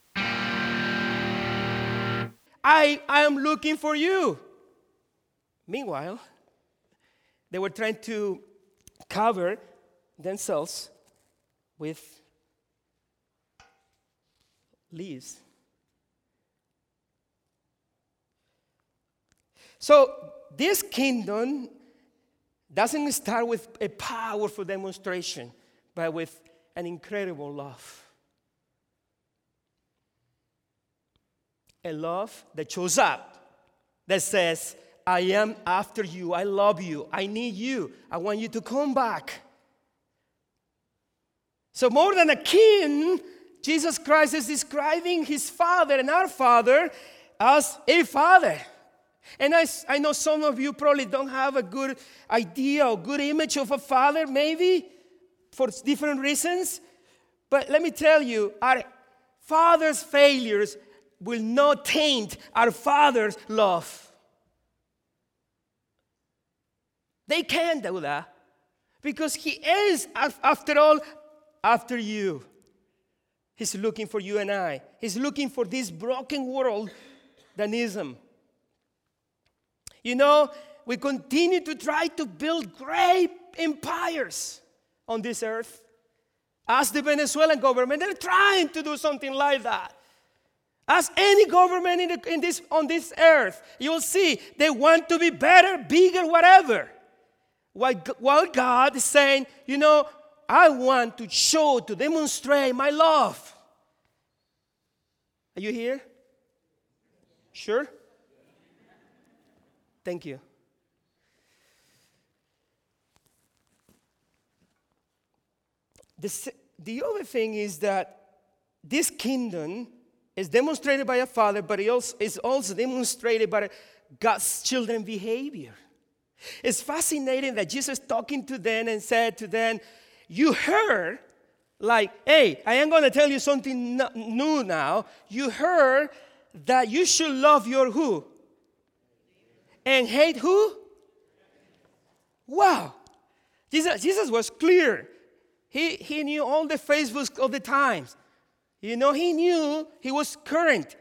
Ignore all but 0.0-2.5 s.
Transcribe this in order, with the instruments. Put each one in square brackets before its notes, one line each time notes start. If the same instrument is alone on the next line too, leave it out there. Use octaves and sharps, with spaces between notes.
[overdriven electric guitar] A#2 G3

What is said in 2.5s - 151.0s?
I, I am looking for you. Meanwhile, they were trying to cover themselves with leaves. So, this kingdom doesn't start with a powerful demonstration, but with an incredible love. a love that shows up, that says, I am after you, I love you, I need you, I want you to come back. So, more than a king, Jesus Christ is describing his father and our father as a father. And I, I know some of you probably don't have a good idea or good image of a father, maybe for different reasons. But let me tell you, our father's failures will not taint our Father's love. They can't do that because He is, after all, after you. He's looking for you and I. He's looking for this broken world that needs Him. You know, we continue to try to build great empires on this earth. As the Venezuelan government, they're trying to do something like that. As any government in, the, in this, on this earth, you'll see they want to be better, bigger, whatever. While, while God is saying, you know, I want to show, to demonstrate my love. Are you here? Sure? Thank you. The, the other thing is that this kingdom is demonstrated by a father, but it also, is also demonstrated by God's children behavior. It's fascinating that Jesus talking to them and said to them, You heard, like, hey, I am going to tell you something new now. You heard that you should love your who? And hate who? Wow. Jesus, Jesus was clear. He, he knew all the Facebooks of the times. You know, he knew he was current.